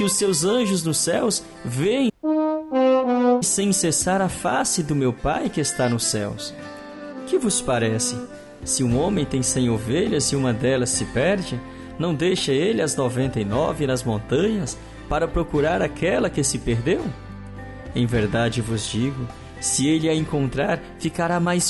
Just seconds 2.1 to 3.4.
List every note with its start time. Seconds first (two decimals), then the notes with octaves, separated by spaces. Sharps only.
2.23 D#4
2.72 C4
3.03 B3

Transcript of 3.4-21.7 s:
sem cessar a face do meu Pai que está nos céus. Que vos parece? Se um homem tem cem ovelhas e uma delas se perde, não deixa ele as noventa e nove nas montanhas para procurar aquela que se perdeu? Em verdade vos digo, se ele a encontrar, ficará mais